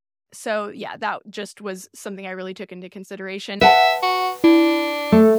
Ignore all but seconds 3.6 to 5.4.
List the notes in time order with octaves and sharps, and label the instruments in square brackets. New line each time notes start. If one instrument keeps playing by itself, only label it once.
[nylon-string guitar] B4 F#5 A5 [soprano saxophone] E5
[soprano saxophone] F#4
[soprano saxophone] D4 [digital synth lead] E4
[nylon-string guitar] A3 [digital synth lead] A4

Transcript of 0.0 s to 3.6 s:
so yeah, that just was something I really took into consideration.